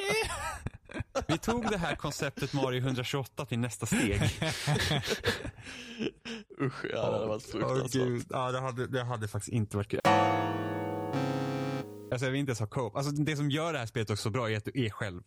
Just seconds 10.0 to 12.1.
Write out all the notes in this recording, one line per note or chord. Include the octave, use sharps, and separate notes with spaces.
G#2 E3 A#3 C#5 F#5 A5 A#5
C#3 C4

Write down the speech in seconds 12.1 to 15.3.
Alltså, jag vill inte ens ha co-op. Alltså, det som gör det här spelet också så bra är att du är själv